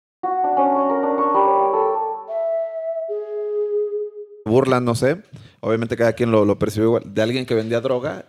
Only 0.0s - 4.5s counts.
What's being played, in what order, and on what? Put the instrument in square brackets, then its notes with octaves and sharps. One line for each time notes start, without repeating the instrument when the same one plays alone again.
[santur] F#4
D4
C#4
C#6
A#4
D4
C#6
G3
C#5
G5
A4
[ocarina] E5
G#4